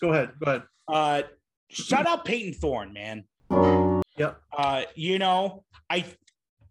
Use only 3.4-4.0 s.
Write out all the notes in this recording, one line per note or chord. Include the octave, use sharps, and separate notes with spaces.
F#2 F#3 B3 D4 A#4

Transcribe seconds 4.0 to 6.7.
Yep. Uh, you know, I